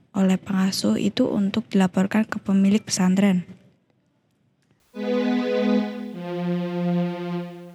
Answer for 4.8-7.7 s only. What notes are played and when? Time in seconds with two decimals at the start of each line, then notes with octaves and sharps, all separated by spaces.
4.93 G#3 B3 B4
6.11 F3